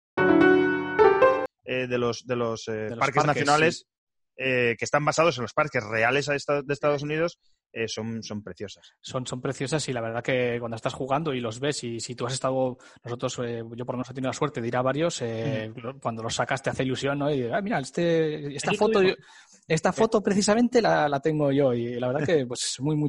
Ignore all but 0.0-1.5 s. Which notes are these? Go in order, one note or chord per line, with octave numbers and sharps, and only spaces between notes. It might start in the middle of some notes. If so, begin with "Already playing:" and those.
G2 D3 F#3 F#4
E4
F#4
A4
G4
C5